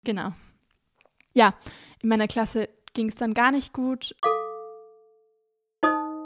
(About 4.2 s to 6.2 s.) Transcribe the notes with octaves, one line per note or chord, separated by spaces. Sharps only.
A4 F5 D6
D#4 C5 D#5 A5 D#6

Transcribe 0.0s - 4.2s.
Genau. Ja, in meiner Klasse ging es dann gar nicht gut.